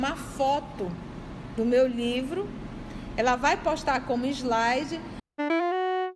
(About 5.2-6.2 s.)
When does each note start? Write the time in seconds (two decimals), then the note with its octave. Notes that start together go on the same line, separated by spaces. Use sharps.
5.39 D4
5.50 E4
5.61 F4
5.72 F#4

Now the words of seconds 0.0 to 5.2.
uma foto do meu livro. Ela vai postar como slide